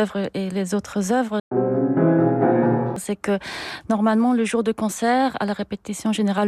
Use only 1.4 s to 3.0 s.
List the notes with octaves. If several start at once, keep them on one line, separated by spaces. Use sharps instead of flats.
B2 G3 C4
C#3
E3 G#3 C4 E4
B1
A#2 F3 G#3 B3
E1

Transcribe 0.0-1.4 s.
œuvre et les autres œuvres,